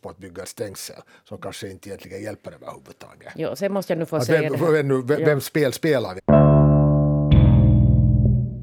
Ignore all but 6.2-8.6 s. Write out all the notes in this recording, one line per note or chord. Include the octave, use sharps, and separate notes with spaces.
D2 E5
B1 E2 G#2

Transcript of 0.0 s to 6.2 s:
på att bygga ett stängsel som kanske inte egentligen hjälper överhuvudtaget. Jo, sen måste jag nu få att säga vem, Vem, vem, vem spel spelar vi